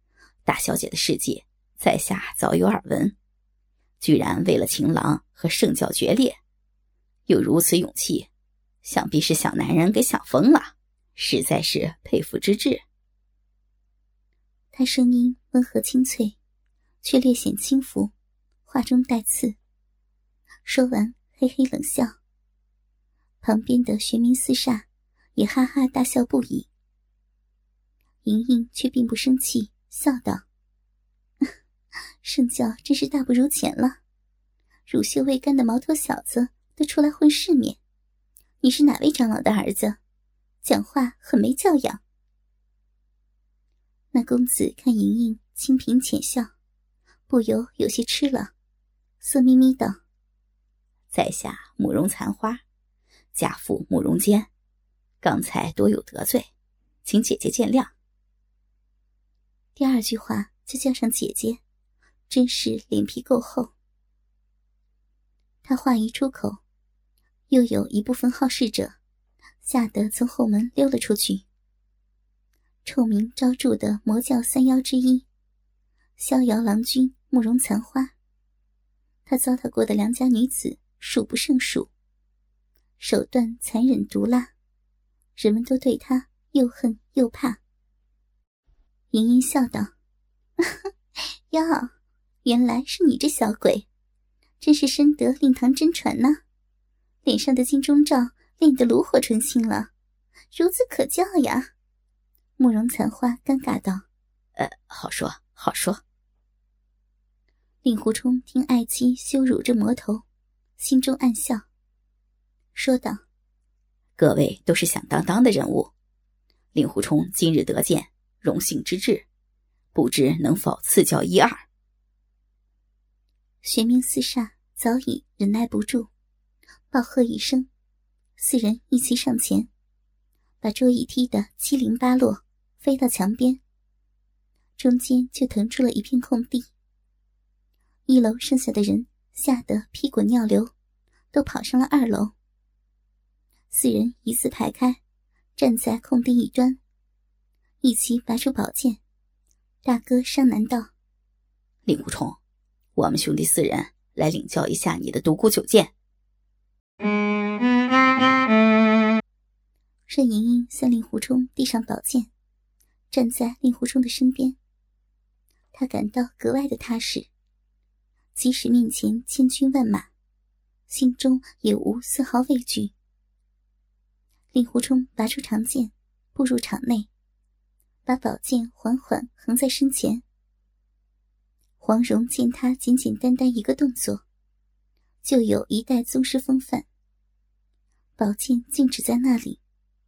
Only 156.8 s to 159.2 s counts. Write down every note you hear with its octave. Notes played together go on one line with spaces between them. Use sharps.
G#3
B3
C4
C4
A3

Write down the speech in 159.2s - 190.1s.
任盈盈向令狐冲递上宝剑，站在令狐冲的身边。他感到格外的踏实，即使面前千军万马，心中也无丝毫畏惧。令狐冲拔出长剑，步入场内。把宝剑缓缓横在身前。黄蓉见他简简单单一个动作，就有一代宗师风范。宝剑静止在那里，